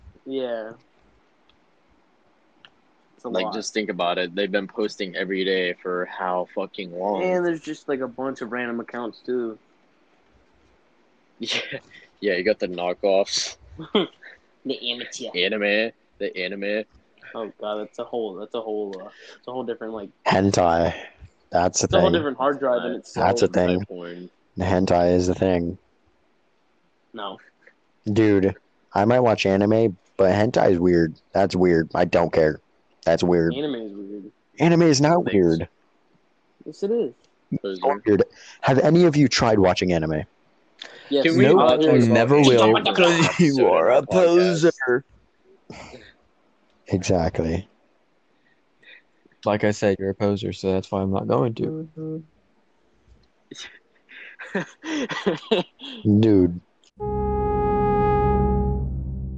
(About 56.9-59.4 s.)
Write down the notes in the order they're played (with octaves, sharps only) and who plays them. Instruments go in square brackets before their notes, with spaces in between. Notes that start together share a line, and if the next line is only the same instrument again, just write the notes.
[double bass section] F#1 C2 [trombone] G#4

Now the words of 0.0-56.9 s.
Yeah. It's a Like lot. just think about it. They've been posting every day for how fucking long? and there's just like a bunch of random accounts too. Yeah, yeah. You got the knockoffs, The amateur. anime, the anime. Oh god, that's a whole that's a whole uh, it's a whole different like Hentai. That's the it's a whole different hard drive in itself. That's a thing. My porn. The hentai is the thing. No. Dude, I might watch anime, but hentai is weird. That's weird. I don't care. That's weird. Anime is weird. Anime is not Thanks. weird. Yes it is. It's weird. Have any of you tried watching anime? Yes. Can we I'll watch hear you. never will because you are a did our podcast. poser. Exactly. Like I said, you're a poser, so that's why I'm not going to. Dude,